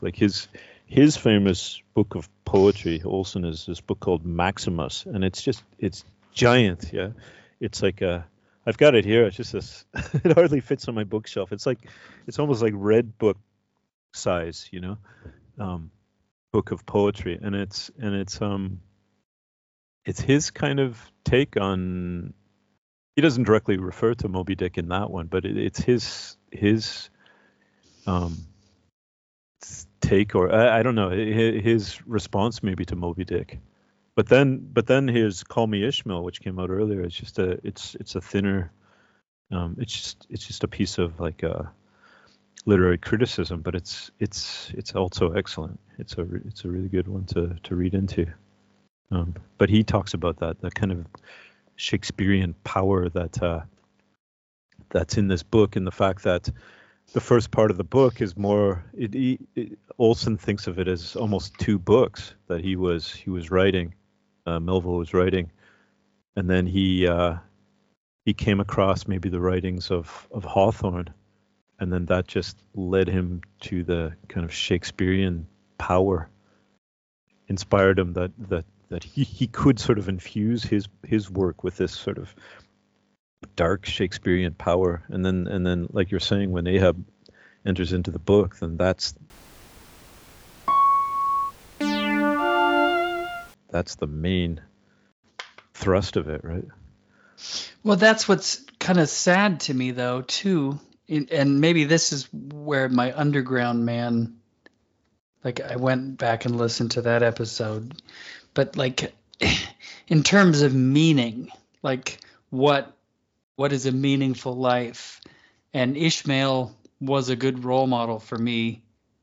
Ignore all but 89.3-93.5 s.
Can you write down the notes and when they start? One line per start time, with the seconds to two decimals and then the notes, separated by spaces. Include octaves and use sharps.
90.68 C#6
91.81 G#3 D4
92.41 F4 F5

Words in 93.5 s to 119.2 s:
that's the main thrust of it, right? Well, that's what's kind of sad to me, though, too. And maybe this is where my underground man, like, I went back and listened to that episode. But, like, in terms of meaning, like, what what is a meaningful life? And Ishmael was a good role model for me.